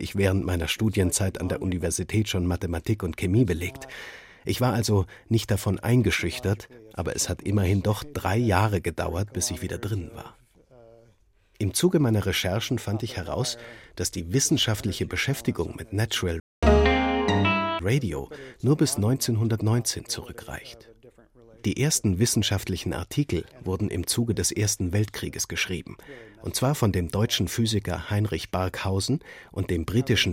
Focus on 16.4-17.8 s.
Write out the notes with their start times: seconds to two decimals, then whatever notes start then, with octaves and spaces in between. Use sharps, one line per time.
16.63 D2 G#3 A#3 D#5
16.86 C4
17.28 G2 A#5 A#6
17.45 E4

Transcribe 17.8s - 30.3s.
Radio nur bis 1919 zurückreicht. Die ersten wissenschaftlichen Artikel wurden im Zuge des Ersten Weltkrieges geschrieben, und zwar von dem deutschen Physiker Heinrich Barkhausen und dem britischen